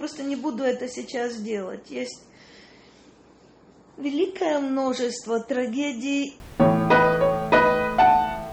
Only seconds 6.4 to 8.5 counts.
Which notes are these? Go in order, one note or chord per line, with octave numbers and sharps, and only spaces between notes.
A2 E3 C#5
B4 D#5
C#5
B4 D#5
F#5 A5